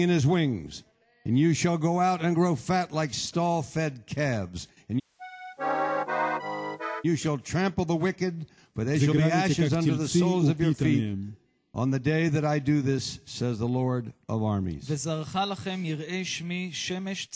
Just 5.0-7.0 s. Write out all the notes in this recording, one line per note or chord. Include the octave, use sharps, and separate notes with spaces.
F#5
G#2 D#3 C4 C#4 G4 C#5
D#3 A#3 D#4 F#4 B4 C5
G#2 D#3 B5
E4 A4 B4 D#5